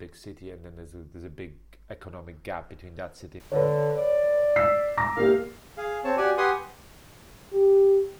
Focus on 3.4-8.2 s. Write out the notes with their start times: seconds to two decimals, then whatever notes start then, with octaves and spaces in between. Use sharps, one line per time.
3.52 D3 B4 C#5
3.97 D5
4.56 E6 B6 C7
4.97 A#5 D6 A#6
5.17 E2 A#3 G4 F5
5.77 G#4 F5
6.04 C4 C#5 A5
6.17 F#4 G4 D5 G#5
6.38 G4 B4 F#5 G#5 C6 D#6
7.53 G4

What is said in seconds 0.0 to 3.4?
big city and then there's a, there's a big economic gap between that city